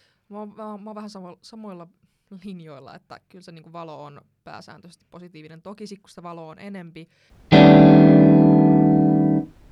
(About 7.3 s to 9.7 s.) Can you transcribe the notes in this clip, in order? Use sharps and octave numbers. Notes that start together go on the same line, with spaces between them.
D#3 G3 A3 B3 C#4 D4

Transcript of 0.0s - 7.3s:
Mä oon, mä oon, mä oon vähän samo, samoilla linjoilla, että kyllä se niin kuin valo on pääsääntöisesti positiivinen. Toki sit, kun sitä valo on enempi,